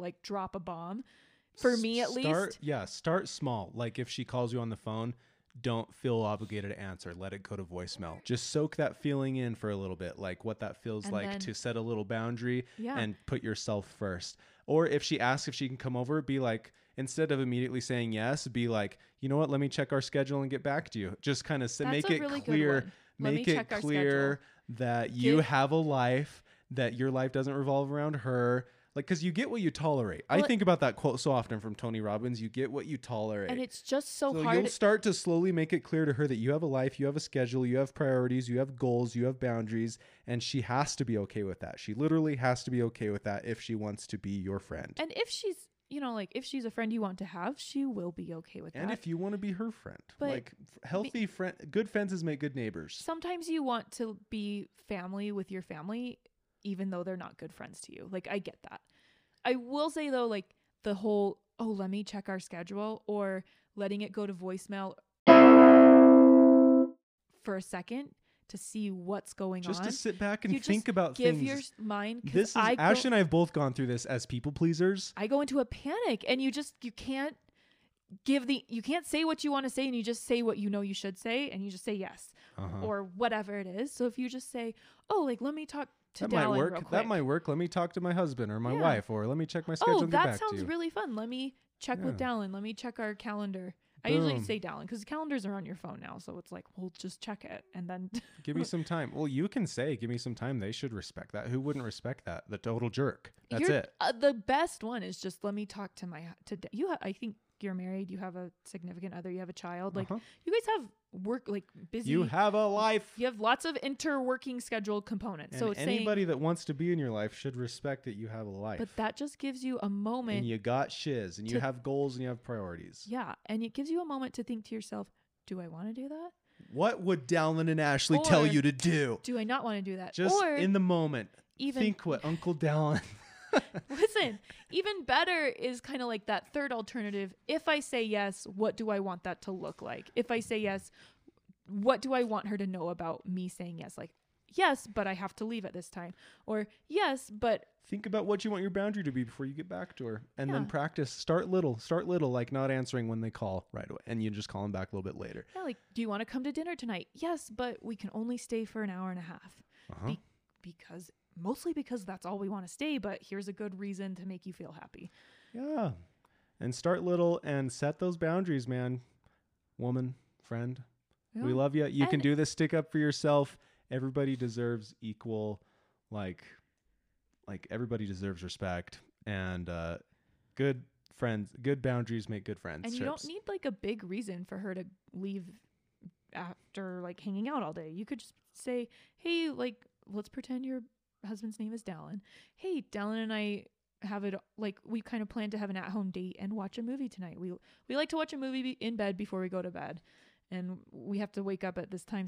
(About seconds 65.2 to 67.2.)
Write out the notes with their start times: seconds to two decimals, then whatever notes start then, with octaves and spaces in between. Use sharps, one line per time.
65.28 C4 E4 E5